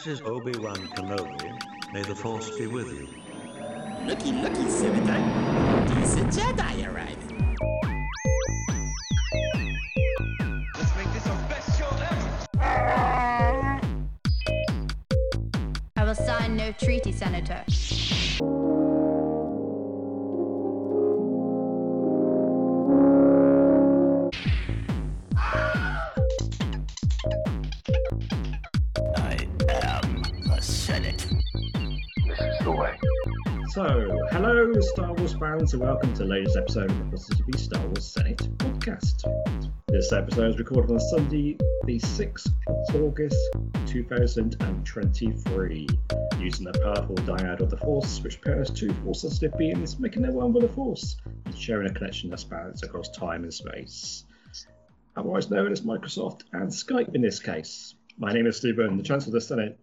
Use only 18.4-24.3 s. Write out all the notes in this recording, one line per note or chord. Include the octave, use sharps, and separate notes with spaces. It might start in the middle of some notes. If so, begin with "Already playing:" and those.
Already playing: D#2 D#3 A#3 C#4
D#4
G#2 G3 C#4
F4
D#4 G4
F4 G#4
A#2 F3 G#3 C4
D#4 G4
G#2 F3 G#3 C#4
D#4
F4